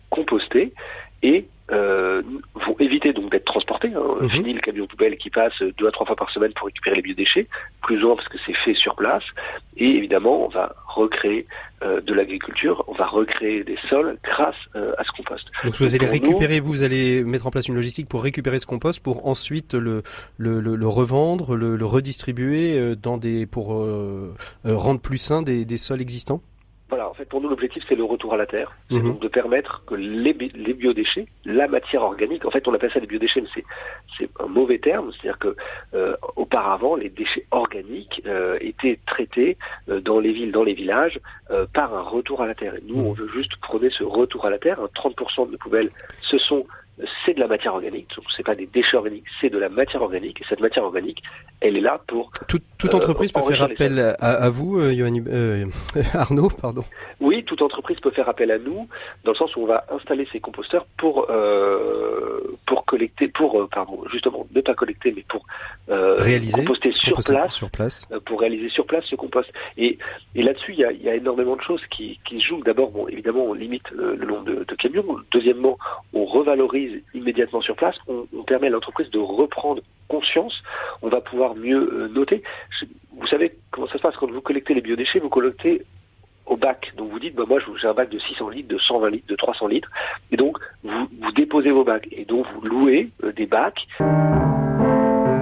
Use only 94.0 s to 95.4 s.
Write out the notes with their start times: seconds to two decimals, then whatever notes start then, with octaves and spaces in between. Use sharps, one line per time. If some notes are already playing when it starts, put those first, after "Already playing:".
Already playing: D#3 G3 D4
94.32 D2 C3 G3
94.79 A2 A3 C4
95.25 C3